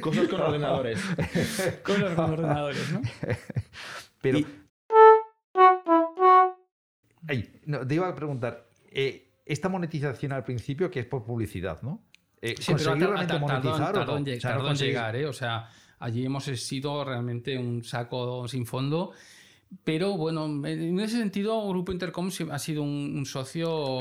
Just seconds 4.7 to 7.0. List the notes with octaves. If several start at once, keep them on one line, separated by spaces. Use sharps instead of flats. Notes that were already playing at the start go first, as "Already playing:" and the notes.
A4
F#4
E4
F#4